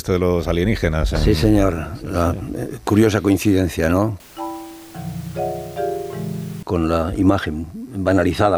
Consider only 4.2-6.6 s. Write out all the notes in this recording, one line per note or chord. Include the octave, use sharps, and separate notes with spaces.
E4 D5 G5 A5 B5
D#2 A2 C#3 E3 F3
F4 G#4 C#5 D#5 E5 F#5
F4 G4 G#4 D5 F5
A2 C#3 E3 G#3